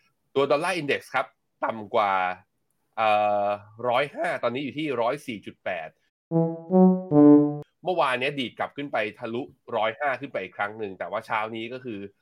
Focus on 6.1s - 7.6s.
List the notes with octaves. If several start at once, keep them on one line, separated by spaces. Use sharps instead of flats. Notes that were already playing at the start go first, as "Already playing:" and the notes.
E3
F#3
D3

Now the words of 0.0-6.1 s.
ตัวดอลลาร์อินเด็กซ์ครับต่ำกว่าร้อยห้าตอนนี้อยู่ที่ร้อยสี่จุดแปด